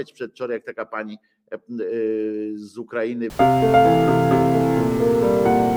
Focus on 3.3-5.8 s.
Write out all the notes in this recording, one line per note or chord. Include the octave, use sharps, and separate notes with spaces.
C3 F5
A3
F5
E3
C3
C3
A3
A#2
A#3
G3
A#2 F#5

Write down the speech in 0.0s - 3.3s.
czy przedwczoraj, jak taka pani z Ukrainy